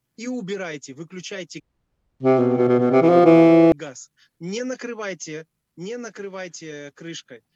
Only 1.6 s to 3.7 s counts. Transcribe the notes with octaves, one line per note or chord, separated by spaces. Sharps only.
C3
B2
B2
B2
B2
C3
E3
F3
E3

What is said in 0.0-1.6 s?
и убирайте, выключайте